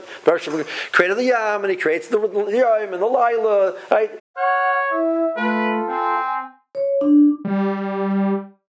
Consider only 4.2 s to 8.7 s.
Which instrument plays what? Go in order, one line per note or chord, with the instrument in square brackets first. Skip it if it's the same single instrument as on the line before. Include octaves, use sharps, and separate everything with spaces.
[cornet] C#5 [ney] F#5 [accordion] F6 F#6
[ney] E4 [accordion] E5
[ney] A3 [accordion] F4 A4 [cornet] B4
[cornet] C4 [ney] G#5
[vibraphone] C#5
D4
[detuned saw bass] G3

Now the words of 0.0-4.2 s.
Bershom created the yam and he creates the, yam and the lila. Right?